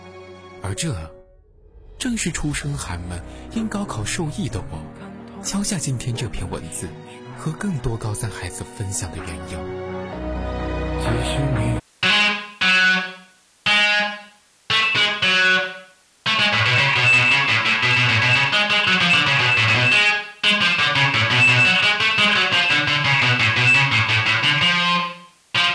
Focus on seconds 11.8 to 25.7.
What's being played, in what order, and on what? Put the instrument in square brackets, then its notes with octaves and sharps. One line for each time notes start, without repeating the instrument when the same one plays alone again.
[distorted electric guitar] F#3
G#3
F#3
G#3
A3
G#3
F#3
A3
G#3
A2
B2
C#3
B2
B2
C#3
A2
A2
B2
B2
A2
B2
C#3
G#3
G#3
F#3
F3
D3
C#3
B2
A2
A2
B2
G#3
G#3
F3
D3
C#3
A2
B2
B2
F#3
G#3
A3
G#3
F#3
F3
D3
D3
C#3
B2
A2
B2
C#3
A2
A2
A2
D3
F3
F3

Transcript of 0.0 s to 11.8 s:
而这，正是出生寒门因高考受益的我，敲下今天这篇文字和更多高三孩子分享的缘由。即使你